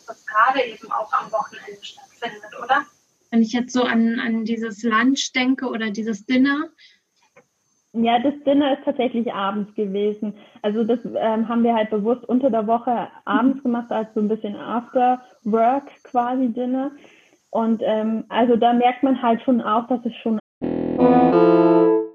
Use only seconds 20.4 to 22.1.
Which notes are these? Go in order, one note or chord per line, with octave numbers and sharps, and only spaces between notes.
E1
F2 E3 B3
F3 E4 A4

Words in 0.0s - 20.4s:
das gerade eben auch am Wochenende stattfindet, oder? Wenn ich jetzt so an, an dieses Lunch denke oder dieses Dinner. Ja, das Dinner ist tatsächlich abends gewesen. Also das ähm, haben wir halt bewusst unter der Woche abends gemacht, als so ein bisschen After Work quasi Dinner. Und ähm, also da merkt man halt schon auch, dass es schon